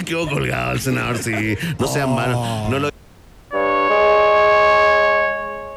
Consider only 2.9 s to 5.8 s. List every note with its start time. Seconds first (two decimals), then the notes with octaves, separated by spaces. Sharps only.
3.53 G2 C#5
3.90 G#3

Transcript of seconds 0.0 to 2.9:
quedó colgado el senador, sí. No sean Oh. malos, no lo